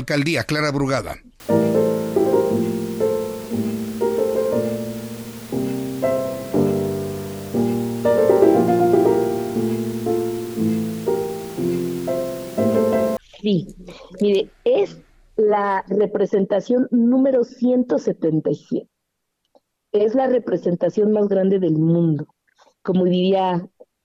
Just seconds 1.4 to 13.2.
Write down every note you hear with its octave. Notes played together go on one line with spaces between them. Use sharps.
A2 E3 G3 A#4 D5
A4 C5
E4 G4
C5
G4 A#4
A2 F3 A#3
A4 C5
A2 G3 A#3
G4 A#4
A4 C5
A4 C5
A#2 A3 A#4 D5
C3 G3 A#3
C5 E5
G2 D3 G3 A#3
A#2 G3 A#3
A#4 D5
A4 C5
G4 A#4
E4 G4
A#2 F3 A#3 F4
F4
F4
E4 G4
G4 A#4
A#2 A3
F4 A4
A2 E3 A3
G4 A#4
E2 C3 F3
C5 E5
A2 G3 A#3 C5 E5
A4 C5
C5 E5